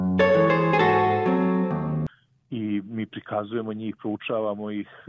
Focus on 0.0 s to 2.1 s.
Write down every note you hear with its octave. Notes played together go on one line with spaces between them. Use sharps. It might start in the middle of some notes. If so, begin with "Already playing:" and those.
Already playing: F#2
A4 C#5
E3 G#3
G#4 C5
G#4
G#2 F#4 A4
F#3 C4
D#2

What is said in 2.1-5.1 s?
i mi prikazujemo njih, proučavamo ih,